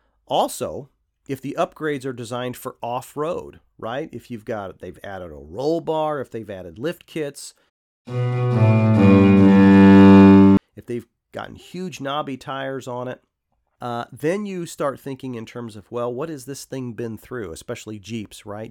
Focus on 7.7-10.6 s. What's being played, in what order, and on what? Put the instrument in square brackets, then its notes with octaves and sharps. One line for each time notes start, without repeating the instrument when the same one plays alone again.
[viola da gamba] B2
A2
G2
G2